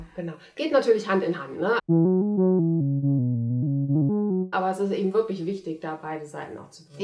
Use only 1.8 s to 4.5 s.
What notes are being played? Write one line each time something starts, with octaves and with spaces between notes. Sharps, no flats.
E3
F#3
G#3
F#3
E3
C#3
C#3
B2
A#2
B2
D#3
C#3
C#3
D#3
C#3
G#3
F#3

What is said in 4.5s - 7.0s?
aber es ist eben wirklich wichtig, da beide Seiten auch zu berücksichtigen.